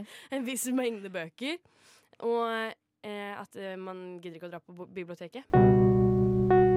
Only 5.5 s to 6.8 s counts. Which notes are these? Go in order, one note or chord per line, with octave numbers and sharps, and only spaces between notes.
C#2 B2 G3 F#4
F#4